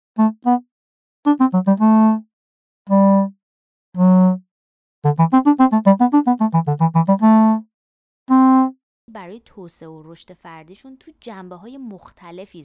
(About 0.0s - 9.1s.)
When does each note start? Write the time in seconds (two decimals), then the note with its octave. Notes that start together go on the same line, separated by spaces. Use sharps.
0.18 A3
0.46 B3
1.26 D4
1.40 C4
1.54 F#3
1.67 G3
1.80 A3
2.89 G3
3.97 F#3
5.05 D3
5.19 E3
5.33 C4
5.46 D4
5.60 C4
5.72 A3
5.86 G3
6.00 B3
6.13 D4
6.27 B3
6.40 A3
6.54 E3
6.67 D3
6.80 E3
6.95 E3
7.08 G3
7.22 A3
8.30 C4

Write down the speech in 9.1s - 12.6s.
برای توسعه و رشد فردیشون تو جنبه های مختلفی